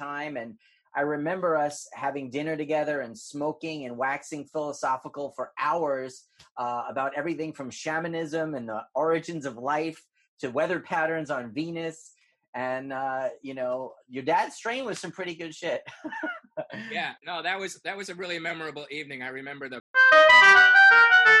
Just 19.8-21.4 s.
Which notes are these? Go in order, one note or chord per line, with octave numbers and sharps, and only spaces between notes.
C5
D#5
B5
G4
F#5
G5
A#4
F#5
A4